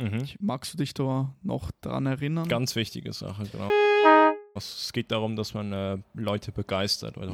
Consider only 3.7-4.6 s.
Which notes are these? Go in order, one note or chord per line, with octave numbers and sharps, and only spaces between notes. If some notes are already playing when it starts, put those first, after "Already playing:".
Already playing: G#4
D#4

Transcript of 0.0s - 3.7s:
Mhm. Magst du dich da noch dran erinnern? Ganz wichtige Sache, genau.